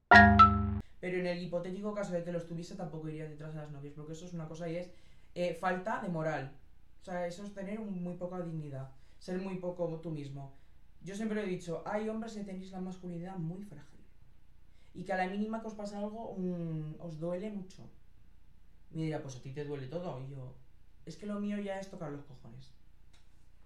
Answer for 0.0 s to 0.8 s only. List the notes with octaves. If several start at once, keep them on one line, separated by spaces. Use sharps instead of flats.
D2 G2 G#3 F5 G#6 A#6
E6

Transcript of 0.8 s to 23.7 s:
Pero en el hipotético caso de que los tuviese, tampoco iría detrás de las novias. Porque eso es una cosa y es eh, falta de moral. O sea, eso es tener muy poca dignidad. Ser muy poco tú mismo. Yo siempre lo he dicho, hay hombres que tenéis la masculinidad muy frágil. Y que a la mínima que os pasa algo, mm, os duele mucho. Me dirá, pues a ti te duele todo. Y yo, es que lo mío ya es tocar los cojones.